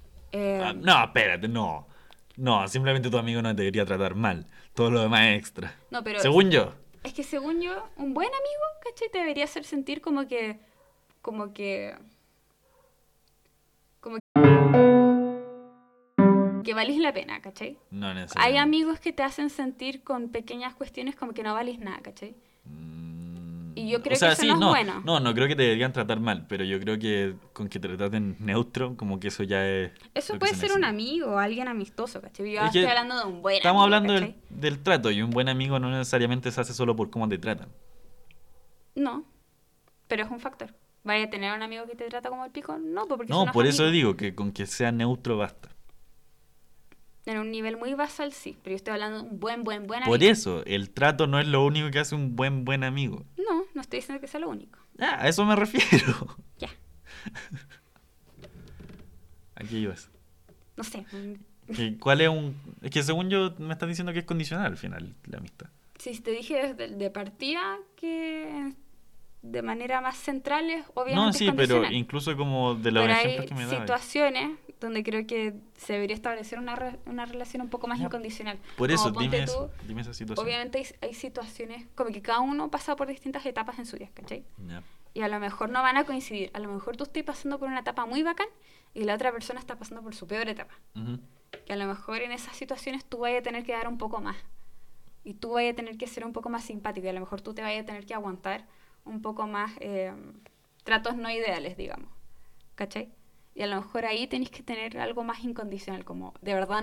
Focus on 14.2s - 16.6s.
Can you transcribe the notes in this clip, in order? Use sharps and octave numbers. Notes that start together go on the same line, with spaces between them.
D3
C#3
B3
G3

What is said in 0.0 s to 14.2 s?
Eh, Ah, no, espérate, no. No, simplemente tu amigo no te debería tratar mal. Todo lo demás es extra. No, pero- Según yo. Es que según yo, un buen amigo, ¿cachai? Te debería hacer sentir como que. como que. como